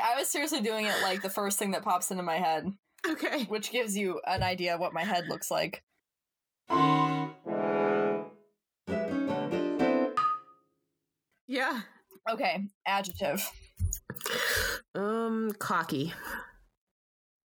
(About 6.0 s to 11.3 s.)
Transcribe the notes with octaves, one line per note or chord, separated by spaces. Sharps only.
D#3 C#4 F#4 B5 C6
D2 B2 E3 G#3
G#3 G4 A#4 B4 E5
C#4 D#4
B2 D3 G3 A3 C#5
D4 F4 G4 A4 D#5
B3 C4 D4 E4 A4 C5
D#6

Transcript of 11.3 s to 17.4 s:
Yeah. Okay. Adjective. Um, cocky.